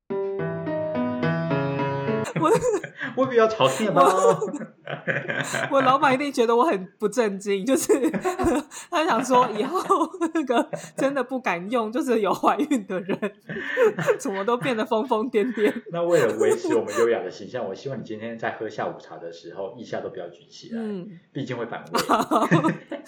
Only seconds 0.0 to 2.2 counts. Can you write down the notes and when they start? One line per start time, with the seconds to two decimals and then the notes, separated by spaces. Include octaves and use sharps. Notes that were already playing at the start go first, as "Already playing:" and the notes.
0.10 G3
0.39 E3
0.66 D#4
0.95 B3
1.23 E3
1.51 C#3
1.79 C#3
2.07 A3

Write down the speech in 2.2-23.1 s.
我我比较讨厌吧。我老板一定觉得我很不正经，就是他想说以后那个真的不敢用，就是有怀孕的人，怎么都变得疯疯癫癫。那为了维持我们优雅的形象，我希望你今天在喝下午茶的时候，腋下都不要举起来，嗯，毕竟会反胃。